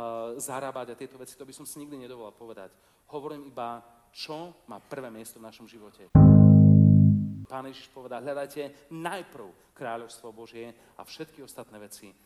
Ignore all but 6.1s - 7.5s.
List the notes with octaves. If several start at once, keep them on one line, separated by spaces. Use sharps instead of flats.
G#2 D#3 G#3 C4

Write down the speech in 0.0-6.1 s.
zarábať a tieto veci, to by som si nikdy nedovolal povedať. Hovorím iba, čo má prvé miesto v našom živote.